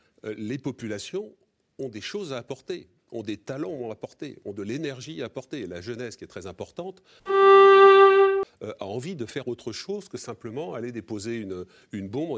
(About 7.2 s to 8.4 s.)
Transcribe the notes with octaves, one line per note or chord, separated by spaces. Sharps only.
G4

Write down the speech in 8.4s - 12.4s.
euh, a envie de faire autre chose que simplement aller déposer une, une bombe en